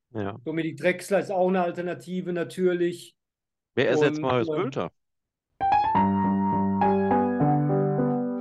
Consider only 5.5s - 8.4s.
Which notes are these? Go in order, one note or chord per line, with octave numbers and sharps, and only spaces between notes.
G5
G#5
A5
G2 A#5
G2
G2
G3 G#5
B3 G#5
D3 F#5
G3
B3